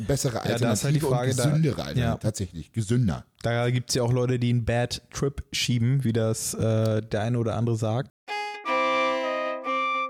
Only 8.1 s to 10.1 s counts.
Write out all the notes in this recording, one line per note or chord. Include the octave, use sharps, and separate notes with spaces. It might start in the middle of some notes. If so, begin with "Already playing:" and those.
G#4
C4 E4 D6
D#5
C4 D6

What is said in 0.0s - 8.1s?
bessere da Alternative ist halt die Frage, und da- gesündere Alternative. ja. Tatsächlich, gesünder. Da gibt's ja auch Leute, die einen Bad Trip schieben, wie das äh, der eine oder andere sagt.